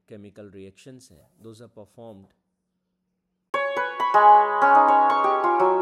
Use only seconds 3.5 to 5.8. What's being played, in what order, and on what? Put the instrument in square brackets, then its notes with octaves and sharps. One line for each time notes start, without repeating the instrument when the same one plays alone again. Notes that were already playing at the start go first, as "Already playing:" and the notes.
[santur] C#5
B4
B5
G#3
C#4
D#4
C#5
C#6
G4
F4
F#3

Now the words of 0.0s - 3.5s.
केमिकल रिएक्शंस हैं those are performed